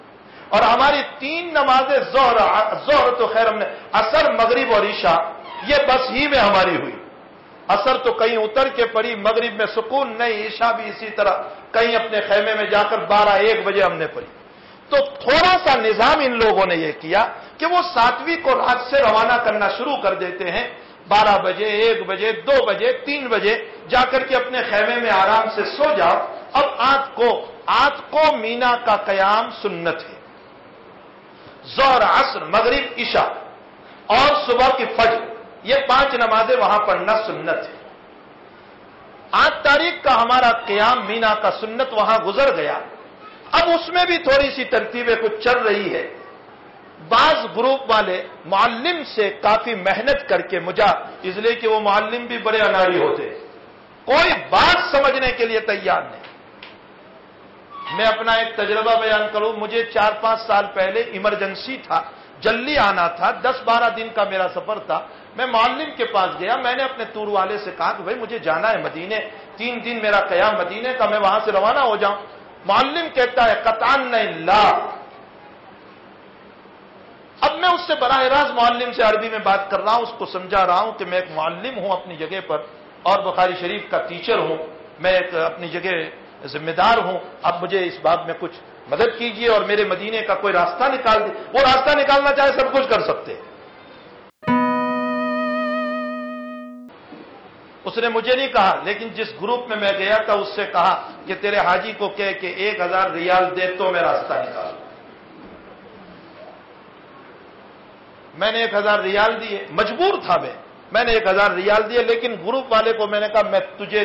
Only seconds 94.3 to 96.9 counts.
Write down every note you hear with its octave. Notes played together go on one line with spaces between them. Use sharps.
B3 D#5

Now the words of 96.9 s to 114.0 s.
اس نے مجھے نہیں کہا، لیکن جس گروپ میں میں گیا تھا، اس سے کہا کہ تیرے حاجی کو کہے کہ ایک ہزار ریال دے تو میں راستہ نکال۔ میں نے ایک ہزار ریال دیے۔ مجبور تھا میں۔ میں نے ایک ہزار ریال دیے، لیکن گروپ والے کو میں نے کہا، میں تجھے